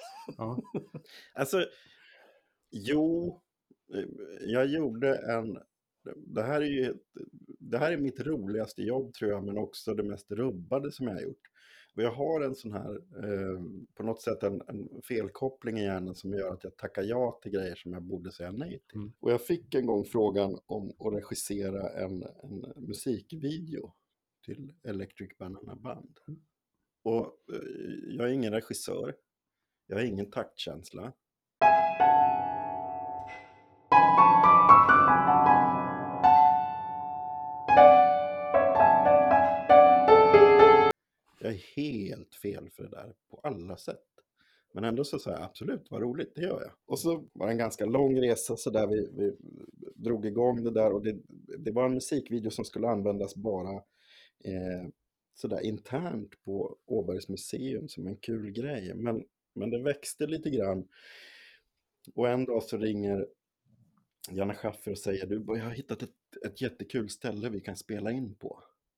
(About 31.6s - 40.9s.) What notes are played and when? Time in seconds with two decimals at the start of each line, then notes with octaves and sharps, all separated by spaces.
31.61 E5 G#5
32.00 F#5 A5
33.92 G#5 B5
34.18 A5 C#6
34.43 B5 D6
34.69 C#6 E6
34.89 D6 F#6
35.08 G#5 B5
35.27 F#5 A5
35.46 G#5 B5
36.24 F#5 A5
37.68 G#5
37.77 D5 F#5
38.54 C#5 E5
38.75 A5
38.79 E5 G#5
39.05 D5 F#5
39.31 E5 G#5
39.69 D5 F#5
40.08 A4
40.34 G#4
40.59 A4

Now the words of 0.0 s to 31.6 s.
Ja. Alltså, jo, eh, jag gjorde en... Det här är ju det här är mitt roligaste jobb tror jag, men också det mest rubbade som jag har gjort. Och jag har en sån här, eh, på något sätt en, en felkoppling i hjärnan som gör att jag tackar ja till grejer som jag borde säga nej till. Mm. Och jag fick en gång frågan om att regissera en, en musikvideo till Electric Banana Band. Och eh, jag är ingen regissör, jag har ingen taktkänsla.